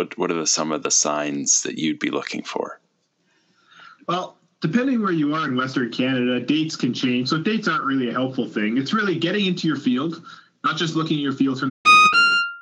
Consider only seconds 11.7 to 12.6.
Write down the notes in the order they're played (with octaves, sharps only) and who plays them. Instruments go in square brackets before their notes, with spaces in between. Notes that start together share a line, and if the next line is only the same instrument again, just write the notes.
[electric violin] D#6
F6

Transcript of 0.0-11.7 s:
what what are the, some of the signs that you'd be looking for? Well, depending where you are in Western Canada, dates can change. So dates aren't really a helpful thing. It's really getting into your field, not just looking at your field from